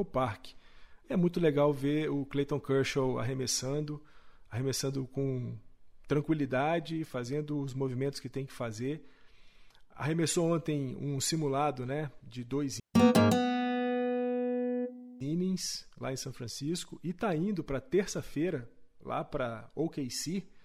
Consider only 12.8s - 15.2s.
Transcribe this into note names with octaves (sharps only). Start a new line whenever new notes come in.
A#3 B3
G#2 A#3
B3